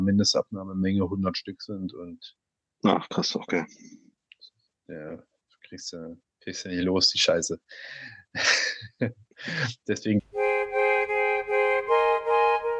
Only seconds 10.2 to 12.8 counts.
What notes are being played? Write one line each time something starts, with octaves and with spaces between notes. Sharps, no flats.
G#4 C5 G5
G#4 C5 G5
G#4 C5 G5
G#4 C5 G5
A#4 D#5 G#5 C6
A#4 D#5 G#5 C6
A#4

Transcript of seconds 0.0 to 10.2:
Mindestabnahmemenge 100 Stück sind und. Ach, krass, okay. Ja, du kriegst ja, kriegst ja nicht los, die Scheiße. Deswegen